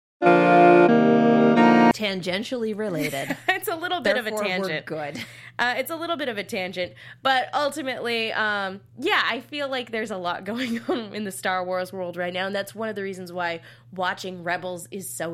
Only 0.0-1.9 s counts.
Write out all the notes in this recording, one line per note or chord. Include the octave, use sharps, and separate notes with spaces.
D3 F3 A#3 D4 F4
C3 D#3 G3 A#3
D3 F3 A#3 D#4